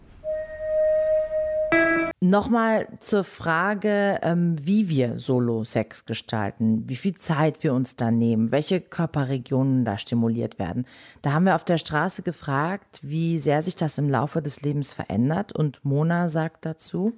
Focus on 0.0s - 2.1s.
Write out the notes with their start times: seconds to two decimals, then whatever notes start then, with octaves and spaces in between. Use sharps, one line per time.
0.24 D#5
1.72 E4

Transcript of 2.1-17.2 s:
Nochmal zur Frage, ähm, wie wir Solo-Sex gestalten, wie viel Zeit wir uns da nehmen, welche Körperregionen da stimuliert werden. Da haben wir auf der Straße gefragt, wie sehr sich das im Laufe des Lebens verändert und Mona sagt dazu.